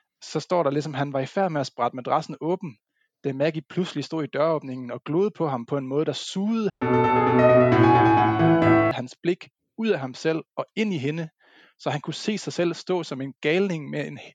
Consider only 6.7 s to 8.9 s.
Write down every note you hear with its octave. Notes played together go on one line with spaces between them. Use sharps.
B2 A4
A4
B2 A4
G#4
B2 A4
D#5
B2 D#5
E5
A2 F#5
G#5
A2 F#5
G#5
A2 F#5
E3 F#5
A2 E5